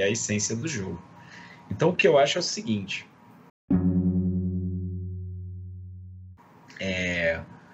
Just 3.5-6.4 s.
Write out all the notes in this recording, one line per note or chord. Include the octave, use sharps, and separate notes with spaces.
F#2 F3 F#3 C#4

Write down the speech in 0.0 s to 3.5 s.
a essência do jogo. Então o que eu acho é o seguinte,